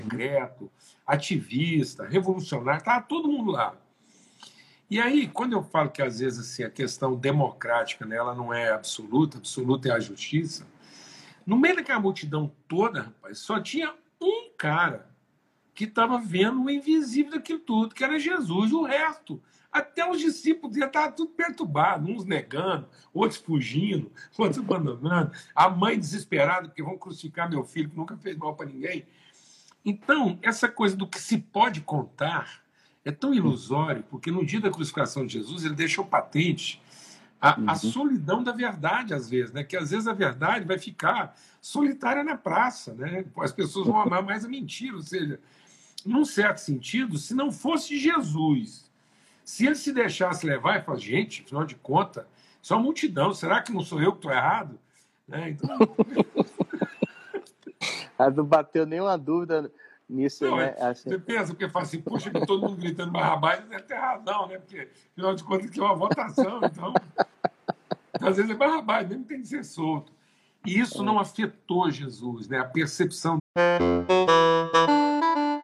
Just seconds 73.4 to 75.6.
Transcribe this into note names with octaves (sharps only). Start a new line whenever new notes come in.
F3
F2
F#3
E3
E3
D4
E4
D4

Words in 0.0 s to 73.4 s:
secreto, ativista, revolucionário, estava todo mundo lá. E aí, quando eu falo que às vezes assim, a questão democrática né, ela não é absoluta, absoluta é a justiça, no meio daquela multidão toda, rapaz, só tinha um cara que estava vendo o invisível daquilo tudo, que era Jesus. O resto, até os discípulos já estavam tudo perturbados, uns negando, outros fugindo, outros abandonando, a mãe desesperada porque vão crucificar meu filho que nunca fez mal para ninguém. Então, essa coisa do que se pode contar é tão ilusório, porque no dia da crucificação de Jesus ele deixou patente a, uhum. a, solidão da verdade, às vezes, né? Que às vezes a verdade vai ficar solitária na praça, né? As pessoas vão amar mais a mentira, ou seja, num certo sentido, se não fosse Jesus, se ele se deixasse levar e falar, gente, afinal de contas, só multidão, será que não sou eu que estou errado? Né? Então... não bateu nenhuma dúvida nisso, não, né? É, assim... Você pensa, porque fala assim, poxa, todo mundo gritando Barrabás, deve ter razão, né? Porque, afinal de contas, aqui é uma votação, então. Às vezes é Barrabás, mesmo tem que ser solto. E isso não afetou Jesus, né? A percepção